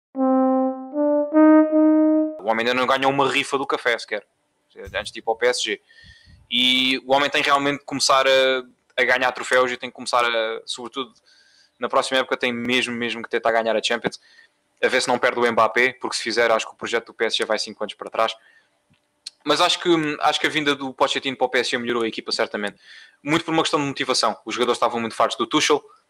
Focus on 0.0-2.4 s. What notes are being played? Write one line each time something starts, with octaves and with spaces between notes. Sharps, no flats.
C4
D4
D#4
D#4